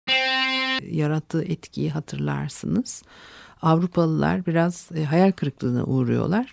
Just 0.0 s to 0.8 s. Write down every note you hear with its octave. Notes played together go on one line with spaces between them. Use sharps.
C4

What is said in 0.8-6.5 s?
yarattığı etkiyi hatırlarsınız. Avrupalılar biraz e, hayal kırıklığına uğruyorlar.